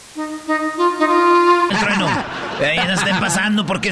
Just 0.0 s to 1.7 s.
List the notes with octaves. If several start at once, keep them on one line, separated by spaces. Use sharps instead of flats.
D#4
D#4
F4
D#4
F4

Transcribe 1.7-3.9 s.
el trueno. Ey, no estén pasando, porque